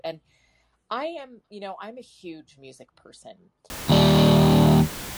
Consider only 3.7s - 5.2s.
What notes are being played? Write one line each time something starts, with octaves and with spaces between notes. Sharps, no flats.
D#2 G3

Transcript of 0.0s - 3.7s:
And I am, you know, I'm a huge music person.